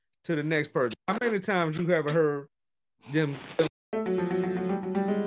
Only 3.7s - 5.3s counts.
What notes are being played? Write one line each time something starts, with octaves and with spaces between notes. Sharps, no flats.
A3
F#3
F3
F#3
F#3
F#3
G3
F#3
G3
G#3